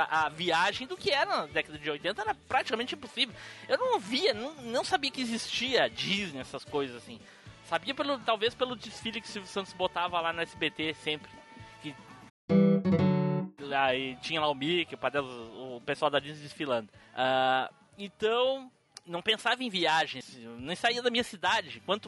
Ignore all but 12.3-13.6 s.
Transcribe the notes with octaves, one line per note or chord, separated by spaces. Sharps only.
E3 G3
F#3
E3
D3 F#3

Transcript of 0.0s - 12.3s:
a viagem do que era na década de 80, era praticamente impossível. Eu não via, não, não sabia que existia Disney, essas coisas assim. Sabia pelo, talvez pelo desfile que o Silvio Santos botava lá no SBT sempre. que